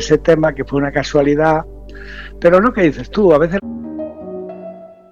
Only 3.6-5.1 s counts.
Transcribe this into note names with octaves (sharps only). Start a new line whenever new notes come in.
D#2
D#4
D#5
F#3
E5